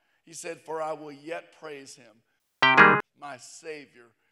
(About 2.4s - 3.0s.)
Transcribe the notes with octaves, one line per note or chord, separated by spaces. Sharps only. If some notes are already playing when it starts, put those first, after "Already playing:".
C3 G4 G5
D#3 G3 G#3 A#3 G#4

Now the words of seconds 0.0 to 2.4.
He said, For I will yet praise him,